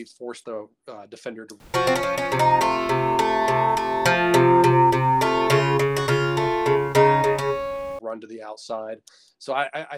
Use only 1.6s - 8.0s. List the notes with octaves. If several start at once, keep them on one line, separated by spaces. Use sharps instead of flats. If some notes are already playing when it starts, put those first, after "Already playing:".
F3 F#4
C4
C#4
F3
C#4
C3
D#4
A3 F4
C3
A3
C3
A3
F3
C3
C3
C3
A3 F4
C#3 F4
C#3
F#4
C#3 F4
A3
C#3
C#3 D#4
C#3
C#4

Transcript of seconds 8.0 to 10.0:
run to the outside. So I, I,